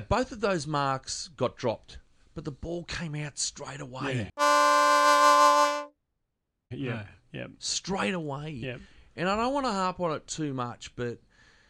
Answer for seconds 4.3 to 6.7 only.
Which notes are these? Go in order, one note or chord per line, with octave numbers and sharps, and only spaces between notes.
D4 C5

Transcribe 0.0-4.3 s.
Both of those marks got dropped, but the ball came out straight away.